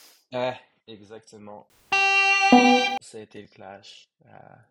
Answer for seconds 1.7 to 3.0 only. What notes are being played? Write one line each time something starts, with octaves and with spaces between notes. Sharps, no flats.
G4
B3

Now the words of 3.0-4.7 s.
Ça a été le clash.